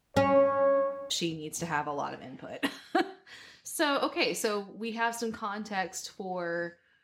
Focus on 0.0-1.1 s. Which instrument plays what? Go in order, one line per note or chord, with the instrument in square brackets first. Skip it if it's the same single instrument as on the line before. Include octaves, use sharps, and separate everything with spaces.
[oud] C#4 [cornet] C#5